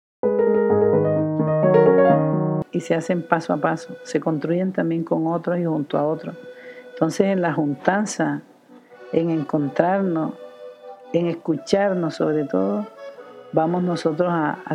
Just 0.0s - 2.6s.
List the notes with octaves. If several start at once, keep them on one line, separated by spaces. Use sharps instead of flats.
G#3 B4
A#4
G#3
A#4
G#2 G#4
A#4
D#3 B4
D#5
D#4
D#3
D#5
F#3 C#5
A#4
C#4 A#4
C#5
F5
D#3 D#5
F#3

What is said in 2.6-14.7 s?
y se hacen paso a paso, se construyen también con otros y junto a otros. Entonces en la juntanza, en encontrarnos, en escucharnos sobre todo, vamos nosotros a,